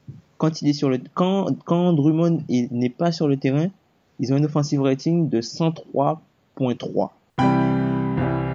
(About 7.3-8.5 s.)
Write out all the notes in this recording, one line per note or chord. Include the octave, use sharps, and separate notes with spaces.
C2 C3 E3 G3 G5 B5
C2 C3 E3 G3